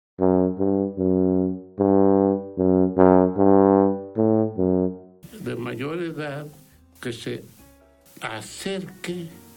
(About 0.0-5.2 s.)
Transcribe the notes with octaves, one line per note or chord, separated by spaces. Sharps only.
F#2
G2
F#2
G2
F#2
F#2
G2
A2
F#2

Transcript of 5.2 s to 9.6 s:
de mayor edad que se acerque